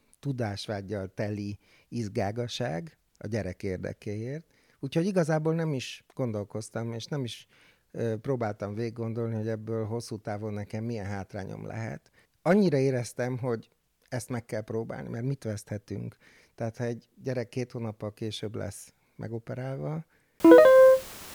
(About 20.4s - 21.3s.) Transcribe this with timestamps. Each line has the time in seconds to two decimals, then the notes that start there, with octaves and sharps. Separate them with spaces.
20.45 E4
20.51 B4
20.58 D#5
20.65 C5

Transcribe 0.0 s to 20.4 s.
tudásvágyal teli izgágaság a gyerek érdekéért. Úgyhogy igazából nem is gondolkoztam, és nem is próbáltam végig gondolni, hogy ebből hosszú távon nekem milyen hátrányom lehet. Annyira éreztem, hogy ezt meg kell próbálni, mert mit veszthetünk. Tehát ha egy gyerek két hónappal később lesz megoperálva,